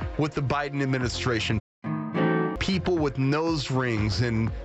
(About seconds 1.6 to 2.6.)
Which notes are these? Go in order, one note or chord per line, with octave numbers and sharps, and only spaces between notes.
A2 D#3
E3 F#3 A3 C4 C#4 D#4